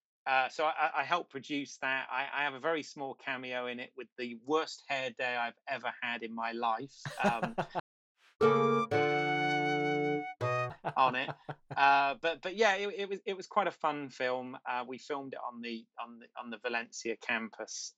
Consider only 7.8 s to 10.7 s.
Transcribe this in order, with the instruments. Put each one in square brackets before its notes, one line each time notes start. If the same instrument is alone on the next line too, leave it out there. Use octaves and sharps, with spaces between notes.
[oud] C#3 A#3 A4 [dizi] D6
[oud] D3 F3 [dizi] F#5
[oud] B2 [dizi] D#5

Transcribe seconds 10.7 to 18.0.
on it. Uh, but but yeah, it, it, was it was quite a fun film. Uh, we filmed it on the on the on the Valencia campus.